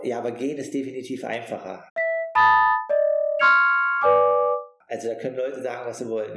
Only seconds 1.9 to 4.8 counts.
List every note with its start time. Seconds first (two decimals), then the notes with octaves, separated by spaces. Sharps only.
1.96 E5 B6
2.35 A5 B5 D#6 A6
2.89 D5 D#5
3.39 C6 C#6 F6 G#6 C#7 F7
4.02 B4 D5 G#5 D6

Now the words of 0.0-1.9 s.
Ja, aber gehen ist definitiv einfacher.